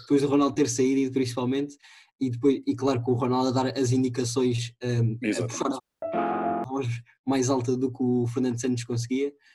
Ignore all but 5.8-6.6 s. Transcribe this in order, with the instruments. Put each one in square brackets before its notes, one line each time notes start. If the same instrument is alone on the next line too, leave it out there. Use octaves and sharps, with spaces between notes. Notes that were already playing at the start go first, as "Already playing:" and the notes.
[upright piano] E5
[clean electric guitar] F3 A3 C4 E4 G#4 [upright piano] F5
[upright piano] F#5
F5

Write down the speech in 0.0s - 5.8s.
Depois do Ronaldo ter saído, principalmente, e, depois, e claro, com o Ronaldo a dar as indicações, um, a puxar a